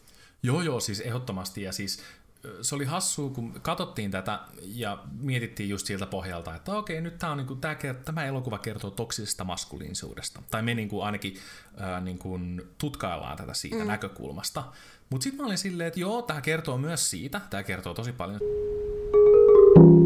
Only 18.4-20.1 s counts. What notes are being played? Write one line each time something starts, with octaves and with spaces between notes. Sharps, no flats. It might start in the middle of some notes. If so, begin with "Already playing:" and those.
Already playing: G#4
G#4
G#4
A#4
G#4
G4
E3 G3 C#4 F4